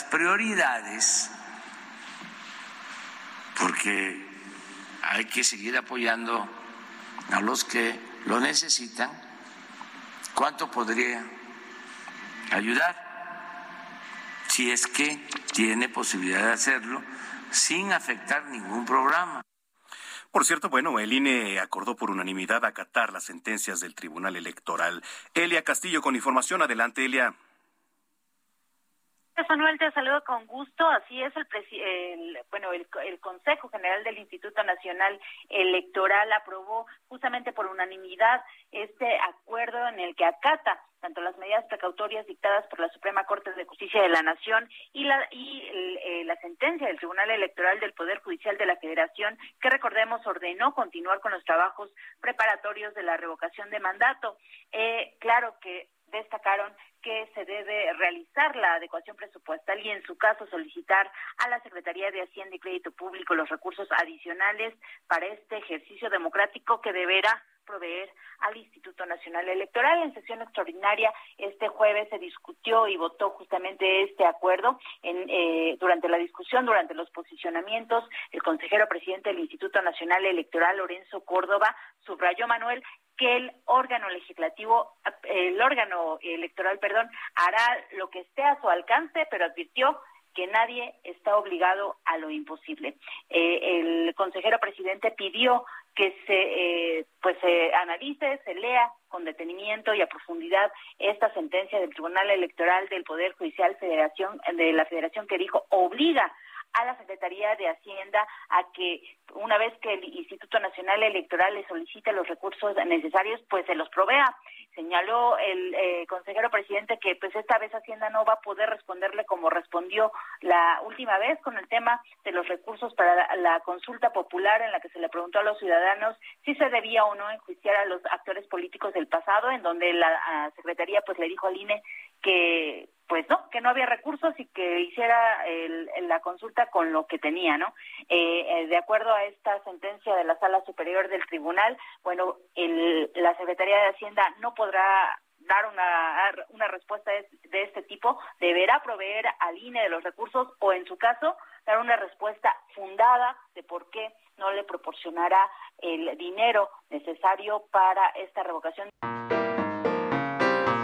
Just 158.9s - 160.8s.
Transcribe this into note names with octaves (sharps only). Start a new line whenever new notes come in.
A#2
G3 A#3 E4 G4
G#2
F3 A#3
C#3
G3 C4 G4
A#2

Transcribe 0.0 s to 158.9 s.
prioridades, porque hay que seguir apoyando a los que lo necesitan, cuánto podría ayudar si es que tiene posibilidad de hacerlo sin afectar ningún programa. Por cierto, bueno, el INE acordó por unanimidad acatar las sentencias del Tribunal Electoral. Elia Castillo con información. Adelante, Elia. Manuel, te saludo con gusto. Así es, el, bueno, el, el, Consejo General del Instituto Nacional Electoral aprobó justamente por unanimidad este acuerdo en el que acata tanto las medidas precautorias dictadas por la Suprema Corte de Justicia de la Nación y la y eh, la sentencia del Tribunal Electoral del Poder Judicial de la Federación que recordemos ordenó continuar con los trabajos preparatorios de la revocación de mandato. Eh, claro que destacaron que se debe realizar la adecuación presupuestal y en su caso solicitar a la Secretaría de Hacienda y Crédito Público los recursos adicionales para este ejercicio democrático que deberá proveer al Instituto Nacional Electoral. En sesión extraordinaria este jueves se discutió y votó justamente este acuerdo. En, eh, durante la discusión, durante los posicionamientos, el consejero presidente del Instituto Nacional Electoral, Lorenzo Córdoba, subrayó, Manuel, que el órgano legislativo, el órgano electoral, perdón, hará lo que esté a su alcance, pero advirtió que nadie está obligado a lo imposible. Eh, el consejero presidente pidió que se eh, pues se analice, se lea con detenimiento y a profundidad esta sentencia del Tribunal Electoral del Poder Judicial Federación de la Federación que dijo obliga a la Secretaría de Hacienda a que una vez que el Instituto Nacional Electoral le solicite los recursos necesarios, pues se los provea. Señaló el eh, consejero presidente que pues esta vez Hacienda no va a poder responderle como respondió la última vez con el tema de los recursos para la, consulta popular en la que se le preguntó a los ciudadanos si se debía o no enjuiciar a los actores políticos del pasado, en donde la Secretaría pues le dijo al INE que pues no, que no había recursos y que hiciera la consulta con lo que tenía, ¿no? Eh, eh, de acuerdo a esta sentencia de la Sala Superior del Tribunal, bueno, la Secretaría de Hacienda no podrá dar una, una respuesta de este tipo, deberá proveer al INE de los recursos o en su caso dar una respuesta fundada de por qué no le proporcionará el dinero necesario para esta revocación